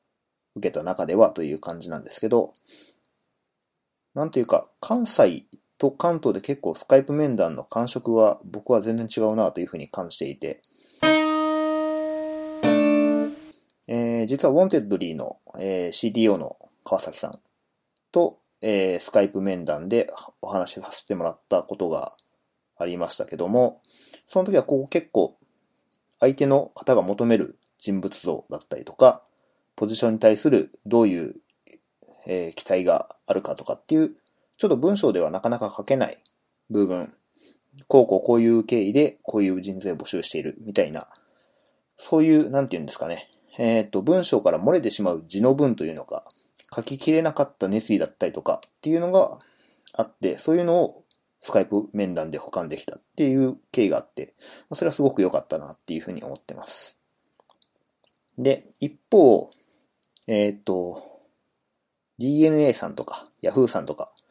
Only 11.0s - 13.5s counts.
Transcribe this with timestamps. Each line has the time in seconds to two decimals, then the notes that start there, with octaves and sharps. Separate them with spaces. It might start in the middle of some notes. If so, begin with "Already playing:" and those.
11.03 D#4
12.63 A3 D4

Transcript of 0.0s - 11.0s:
受けた中ではという感じなんですけど、なんていうか、関西と関東で結構スカイプ面談の感触は僕は全然違うなというふうに感じていて、